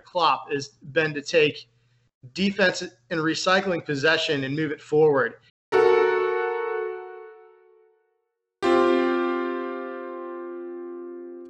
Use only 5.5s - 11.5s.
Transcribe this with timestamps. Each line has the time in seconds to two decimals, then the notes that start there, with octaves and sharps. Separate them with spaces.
5.72 F#4 A4 A#4
8.63 C4 F4 G4